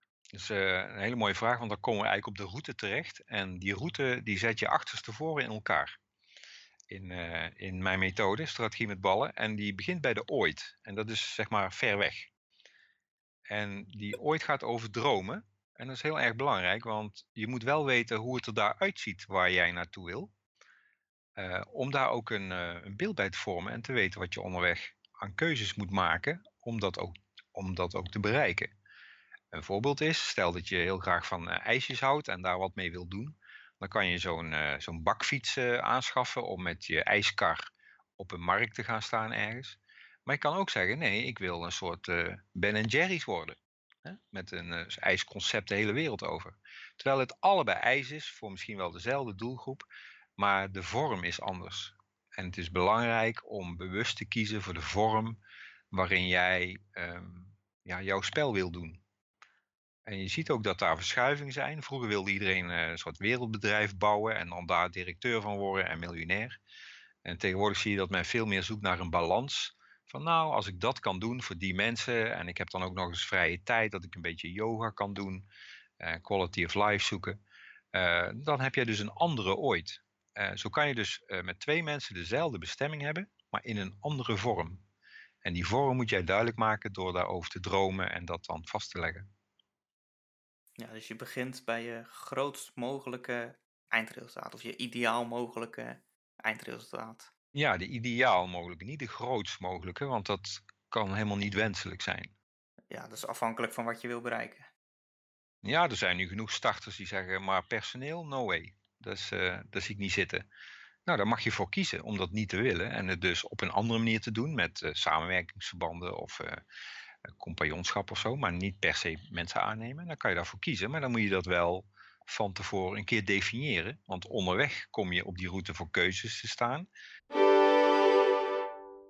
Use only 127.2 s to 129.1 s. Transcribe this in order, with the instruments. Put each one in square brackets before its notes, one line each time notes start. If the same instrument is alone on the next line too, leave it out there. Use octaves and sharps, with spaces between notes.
[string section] D4 G4 A4 B4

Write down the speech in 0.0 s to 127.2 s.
is uh, een hele mooie vraag, want dan komen we eigenlijk op de route terecht. En die route die zet je achterstevoren in elkaar. In, uh, in mijn methode, strategie met ballen. En die begint bij de ooit. En dat is zeg maar ver weg. En die ooit gaat over dromen. En dat is heel erg belangrijk, want je moet wel weten hoe het er daar uitziet waar jij naartoe wil. Uh, om daar ook een, uh, een, beeld bij te vormen en te weten wat je onderweg aan keuzes moet maken om dat ook, om dat ook te bereiken. Een voorbeeld is, stel dat je heel graag van uh, ijsjes houdt en daar wat mee wil doen. Dan kan je zo'n zo'n bakfiets aanschaffen om met je ijskar op een markt te gaan staan ergens. Maar je kan ook zeggen, nee, ik wil een soort Ben Jerry's worden. Hè? Met een uh, ijsconcept de hele wereld over. Terwijl het allebei ijs is, voor misschien wel dezelfde doelgroep, maar de vorm is anders. En het is belangrijk om bewust te kiezen voor de vorm waarin jij um, ja, jouw spel wil doen. En je ziet ook dat daar verschuivingen zijn. Vroeger wilde iedereen uh, een soort wereldbedrijf bouwen en dan daar directeur van worden en miljonair. En tegenwoordig zie je dat men veel meer zoekt naar een balans van nou, als ik dat kan doen voor die mensen en ik heb dan ook nog eens vrije tijd dat ik een beetje yoga kan doen, uh, quality of life zoeken, uh, dan heb jij dus een andere ooit. Uh, zo kan je dus met twee mensen dezelfde bestemming hebben, maar in een andere vorm. En die vorm moet jij duidelijk maken door daarover te dromen en dat dan vast te leggen. Ja, dus je begint bij je grootst mogelijke eindresultaat of je ideaal mogelijke eindresultaat. Ja, de ideaal mogelijke, niet de grootst mogelijke, want dat kan helemaal niet wenselijk zijn. Ja, dat is afhankelijk van wat je wil bereiken. Ja, er zijn nu genoeg starters die zeggen, maar personeel, no way. Dat, is, uh, dat zie ik niet zitten. Nou, daar mag je voor kiezen om dat niet te willen en het dus op een andere manier te doen met uh, samenwerkingsverbanden of uh, compagnonschap of zo, maar niet per se mensen aannemen. Dan kan je daarvoor kiezen, maar dan moet je dat wel van tevoren een keer definiëren. Want onderweg kom je op die route voor keuzes te staan.